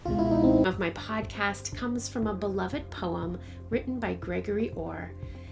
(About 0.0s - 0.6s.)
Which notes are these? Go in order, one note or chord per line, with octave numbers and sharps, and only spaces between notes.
C#2 B2 G#3 F4
E4
D#4
C4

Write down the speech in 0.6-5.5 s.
of my podcast comes from a beloved poem written by Gregory Orr,